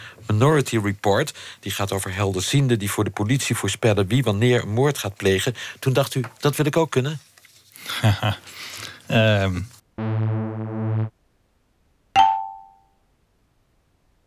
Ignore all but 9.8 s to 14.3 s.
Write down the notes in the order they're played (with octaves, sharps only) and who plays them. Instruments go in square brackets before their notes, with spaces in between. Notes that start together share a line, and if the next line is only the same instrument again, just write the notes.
[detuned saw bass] A2
[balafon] G5 A5